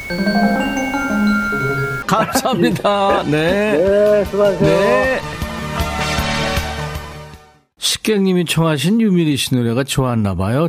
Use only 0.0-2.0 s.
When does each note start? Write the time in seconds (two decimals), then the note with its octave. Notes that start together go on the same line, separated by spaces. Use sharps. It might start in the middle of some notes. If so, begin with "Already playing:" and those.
Already playing: C#7
0.10 F3 G6
0.18 G3
0.26 G#3 G6
0.35 A#3
0.43 C4 G6
0.56 C4
0.60 C#4 F7
0.76 C4 C#7
0.94 C#4 F6
1.10 G#3 C#7
1.27 F6
1.44 C#7
1.52 C#3
1.60 C3 C#7
1.69 C#3
1.78 G#6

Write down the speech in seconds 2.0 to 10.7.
감사합니다. 네. 네, 수고하세요. 네. 식객님이 청하신 유미리 씨 노래가 좋았나 봐요.